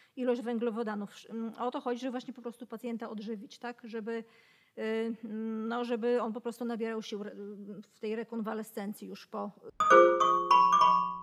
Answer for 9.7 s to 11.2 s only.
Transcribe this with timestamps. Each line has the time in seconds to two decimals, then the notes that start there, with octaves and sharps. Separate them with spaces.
9.80 D#6
9.90 F4 G#4 C5 D6 E6
10.20 C#6 D#6
10.51 B5 C#6
10.73 D6
10.81 B5 C#6